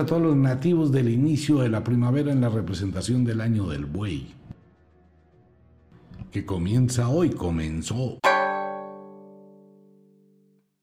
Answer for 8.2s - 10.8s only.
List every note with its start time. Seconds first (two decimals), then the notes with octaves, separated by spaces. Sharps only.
8.24 D3 G3 C#5 G5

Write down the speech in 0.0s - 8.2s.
a todos los nativos del inicio de la primavera en la representación del año del buey que comienza hoy, comenzó